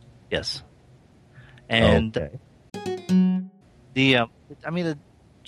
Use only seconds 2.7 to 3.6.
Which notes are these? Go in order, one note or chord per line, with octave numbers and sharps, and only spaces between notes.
G#4
F#4
F4
F#3